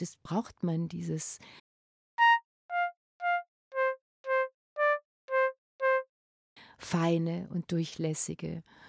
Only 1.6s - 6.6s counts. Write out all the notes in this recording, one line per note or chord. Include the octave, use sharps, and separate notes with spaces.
A#5
F5
F5
C5
C5
D5
C5
C5